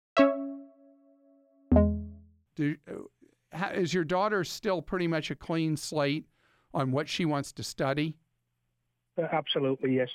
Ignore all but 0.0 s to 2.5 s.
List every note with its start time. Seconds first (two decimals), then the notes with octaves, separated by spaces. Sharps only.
0.17 C#4 C#5 E5
1.72 E2 G#3